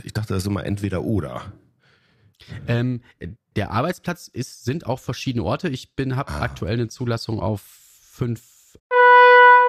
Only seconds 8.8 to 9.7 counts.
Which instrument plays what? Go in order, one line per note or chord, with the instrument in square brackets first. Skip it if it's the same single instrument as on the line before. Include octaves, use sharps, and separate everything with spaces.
[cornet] B4